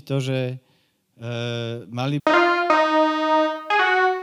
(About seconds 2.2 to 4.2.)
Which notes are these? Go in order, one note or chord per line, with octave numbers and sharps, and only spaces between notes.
D#4
F4
D#4
G#4
F#4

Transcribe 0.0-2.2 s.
to, že mali